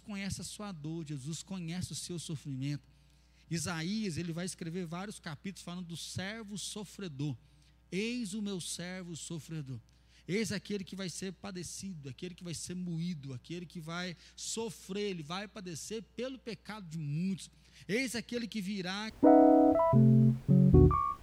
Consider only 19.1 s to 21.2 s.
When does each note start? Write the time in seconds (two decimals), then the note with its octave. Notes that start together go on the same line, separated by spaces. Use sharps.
19.23 C#4 D#4 B4 D#5 E5 F#5
19.75 E5 B5
19.93 C3 A3
20.49 C#3 F#3
20.73 A#1 E2 B2 D#3 D4 F#4
20.91 C#6 D6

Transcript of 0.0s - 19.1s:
conhece a sua dor, Jesus conhece o seu sofrimento. Isaías, ele vai escrever vários capítulos falando do servo sofredor. Eis o meu servo sofredor. Eis aquele que vai ser padecido, aquele que vai ser moído, aquele que vai sofrer, ele vai padecer pelo pecado de muitos. Eis aquele que virá,